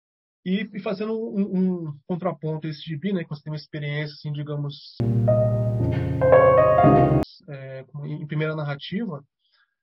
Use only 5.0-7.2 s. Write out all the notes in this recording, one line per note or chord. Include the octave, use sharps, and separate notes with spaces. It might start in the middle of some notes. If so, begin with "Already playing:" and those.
Already playing: C2 A#2
D#5
F2 C#3
C5
C#5
D#5
F5
C#2 C3 D#3 D#5